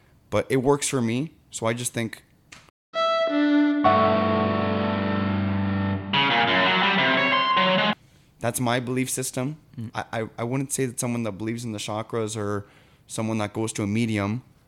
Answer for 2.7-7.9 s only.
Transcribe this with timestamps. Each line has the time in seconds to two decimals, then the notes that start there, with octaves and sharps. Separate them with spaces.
2.95 E5
3.30 D4
3.84 G2 A3 E5 F#5 C#6
6.14 C#3
6.30 A#2
6.48 F#2
6.66 F#3
6.83 G3
6.98 C3
7.17 C#5
7.33 C6
7.57 F#3
7.78 G#3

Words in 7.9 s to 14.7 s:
that's my belief system. Mm. I, I, I wouldn't say that someone that believes in the chakras or someone that goes to a medium